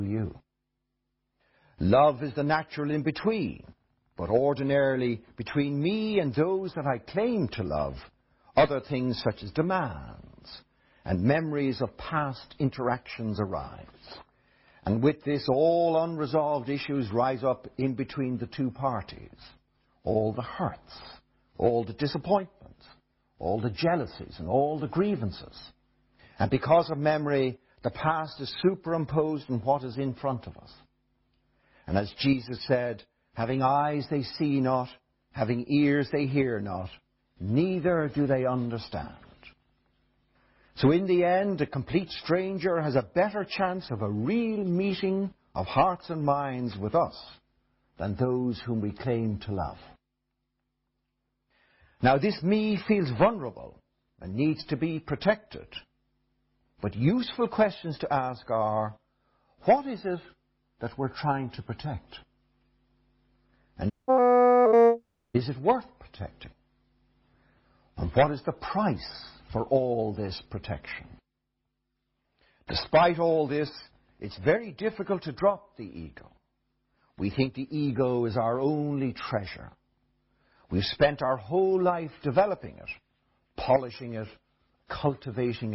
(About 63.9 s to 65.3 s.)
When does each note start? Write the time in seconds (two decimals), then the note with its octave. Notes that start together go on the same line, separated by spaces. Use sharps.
64.09 C4
64.18 B3
64.67 A3
64.73 A#3